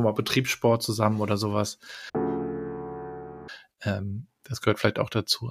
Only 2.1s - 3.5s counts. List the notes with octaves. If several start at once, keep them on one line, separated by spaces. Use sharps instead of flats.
D2 C#3 F3 A3